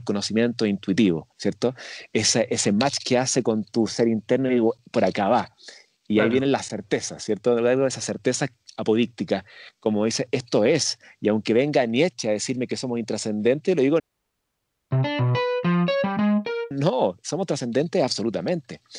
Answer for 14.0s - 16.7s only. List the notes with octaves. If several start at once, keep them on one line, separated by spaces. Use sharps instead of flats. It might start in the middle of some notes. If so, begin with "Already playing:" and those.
C3
D4
B2
B4
F3
C#5
G3
G#3
A#4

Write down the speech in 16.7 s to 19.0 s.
no, somos trascendentes absolutamente,